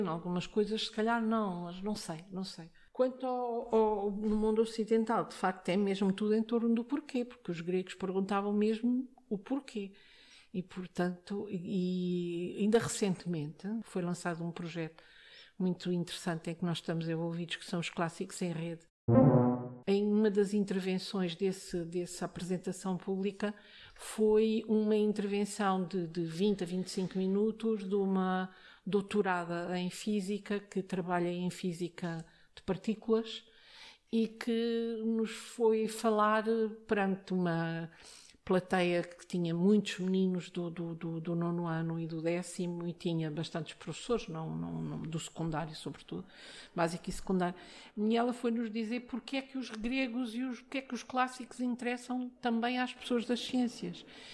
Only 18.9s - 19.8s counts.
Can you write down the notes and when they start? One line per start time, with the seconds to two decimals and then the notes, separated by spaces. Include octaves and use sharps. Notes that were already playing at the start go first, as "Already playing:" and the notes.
19.08 A#2
19.15 C4
19.22 D3
19.29 B2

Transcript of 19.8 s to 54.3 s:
Em uma das intervenções desse, dessa apresentação pública foi uma intervenção de, de 20 a 25 minutos de uma doutorada em física que trabalha em física de partículas e que nos foi falar perante uma plateia que tinha muitos meninos do, do, do, do, nono ano e do décimo e tinha bastantes professores, não, não, não, do secundário sobretudo, básico e secundário. E ela foi-nos dizer porque é que os gregos e os, porque é que os clássicos interessam também às pessoas das ciências.